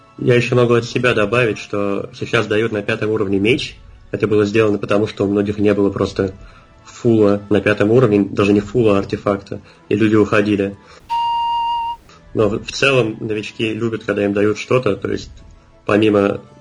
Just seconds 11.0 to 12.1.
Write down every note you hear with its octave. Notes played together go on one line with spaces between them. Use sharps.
A#5